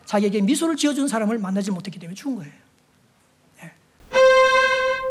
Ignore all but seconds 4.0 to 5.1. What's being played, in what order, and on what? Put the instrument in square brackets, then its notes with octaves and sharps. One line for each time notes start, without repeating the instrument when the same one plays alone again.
[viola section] C5